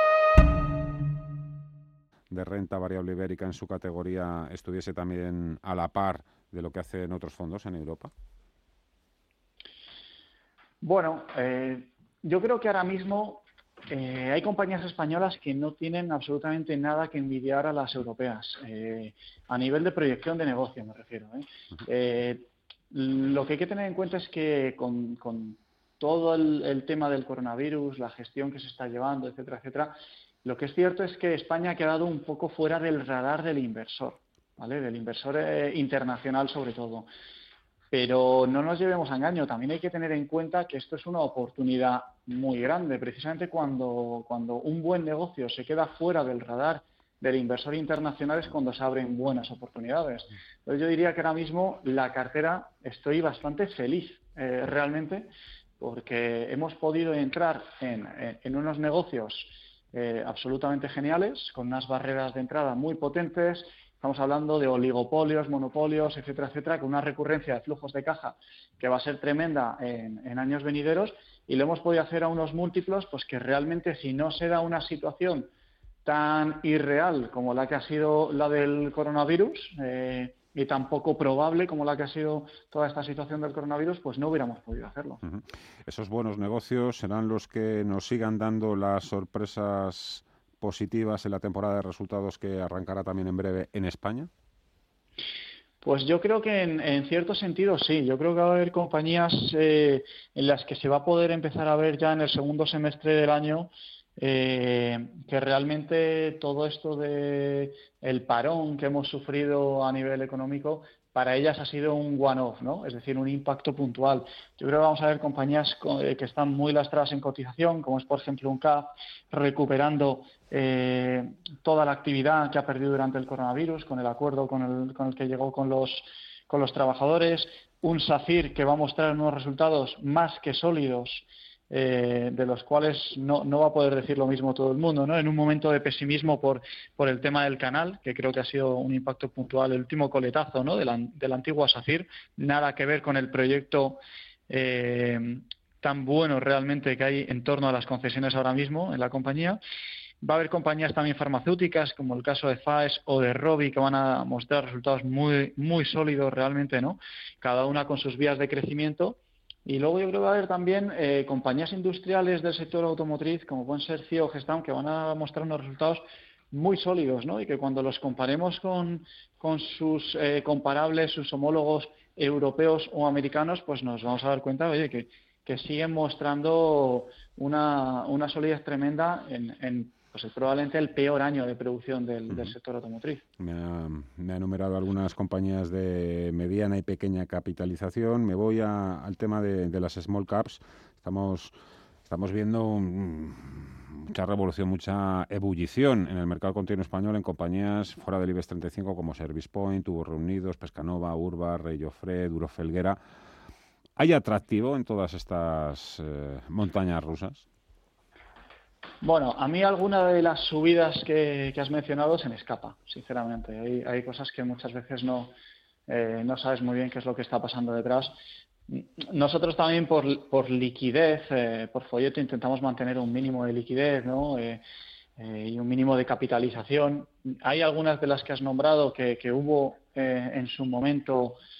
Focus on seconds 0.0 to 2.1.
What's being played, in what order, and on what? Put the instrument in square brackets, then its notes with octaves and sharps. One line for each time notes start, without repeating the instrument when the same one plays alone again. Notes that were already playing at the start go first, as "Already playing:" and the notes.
Already playing: [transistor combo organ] D#5
[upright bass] D3